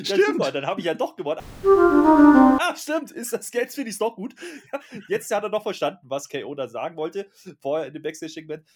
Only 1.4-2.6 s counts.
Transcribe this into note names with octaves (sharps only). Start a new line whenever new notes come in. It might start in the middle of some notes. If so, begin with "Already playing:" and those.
G4
F4
D4
D#4
D4
C4